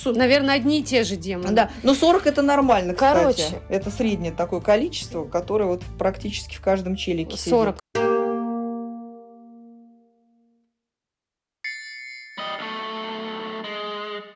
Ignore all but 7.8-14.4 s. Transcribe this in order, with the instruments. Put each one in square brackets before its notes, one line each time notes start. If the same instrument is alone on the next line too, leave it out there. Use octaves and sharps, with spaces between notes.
[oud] A#3 G4
[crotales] A6 C7 C#7
[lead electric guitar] G3 D#5
B1 A3
G#3